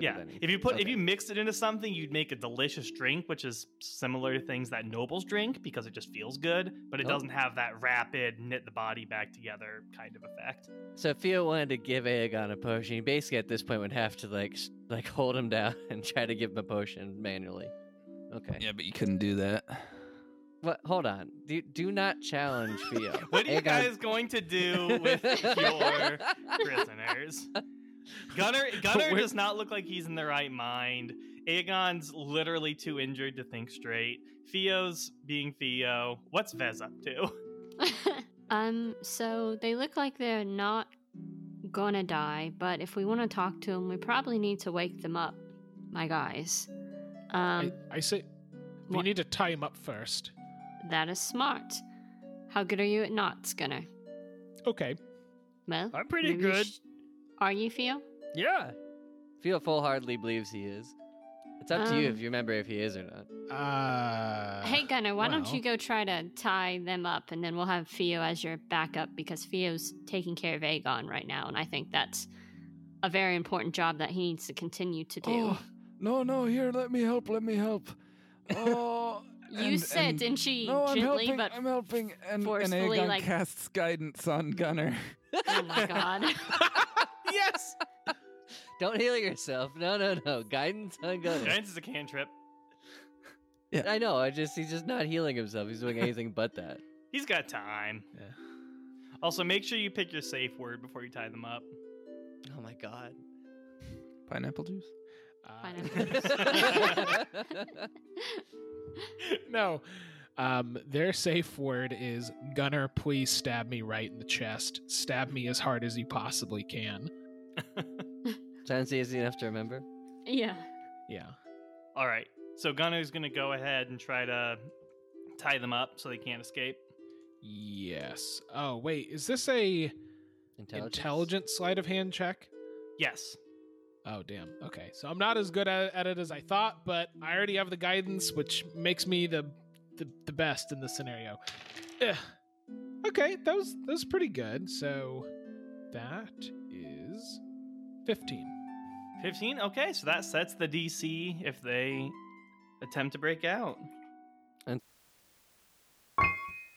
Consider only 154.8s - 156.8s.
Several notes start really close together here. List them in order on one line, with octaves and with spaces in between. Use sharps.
C#6 C7 D#7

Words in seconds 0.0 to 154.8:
Yeah, with anything. if you put if you mix it into something, you'd make a delicious drink, which is similar to things that nobles drink because it just feels good, but it Oh. doesn't have that rapid knit the body back together kind of effect. So if Theo wanted to give Aegon a potion, he basically at this point would have to like like hold him down and try to give him a potion manually. Okay. Yeah, but you couldn't do that. What? Hold on. Do do not challenge Theo. What are you guys going to do with your prisoners? Gunner Gunner does not look like he's in the right mind. Aegon's literally too injured to think straight. Theo's being Theo. What's Vez up to? um, so they look like they're not gonna die, but if we want to talk to them, we probably need to wake them up, my guys. Um, I, I say we what- need to tie him up first. that is smart. How good are you at knots, Gunner? Okay. Well, I'm pretty good. sh- are you, Theo? Yeah. Theo full heartedly believes he is. It's up to you Um, if you remember if he is or not. Uh hey, Gunner, why don't you go try to tie them up, and then we'll have Theo as your backup because Theo's taking care of Aegon right now, and I think that's a very important job that he needs to continue to do. Oh, no, no, here, let me help, let me help. Oh, you and- said, and- didn't she? No, I'm gently, helping. but I'm helping, and, and forcefully, Aegon like- casts guidance on Gunner. oh my god. yes! Don't heal yourself. No, no, no. Guidance on Gunner. Guidance is a cantrip. Yeah. I know. I just he's just not healing himself. He's doing anything but that. He's got time. Yeah. Also, make sure you pick your safe word before you tie them up. Oh my god. Pineapple juice. Uh, Pineapple no. Um, their safe word is Gunner, please stab me right in the chest. Stab me as hard as you possibly can. Sounds easy enough to remember. yeah. Yeah. All right. So Gunner's going to go ahead and try to tie them up so they can't escape. Yes. Oh, wait. Is this a Intelligence. intelligent sleight of hand check? Yes. Oh, damn. Okay. So I'm not as good at, at it as I thought, but I already have the guidance, which makes me the the, the best in this scenario. Ugh. Okay, that was that was pretty good. So that is 15. 15? Okay, so that sets the DC if they attempt to break out. And